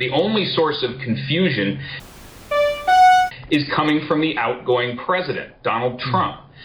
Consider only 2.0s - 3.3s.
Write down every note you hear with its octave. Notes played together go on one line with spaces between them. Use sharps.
D5
F#5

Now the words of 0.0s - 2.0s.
The only source of confusion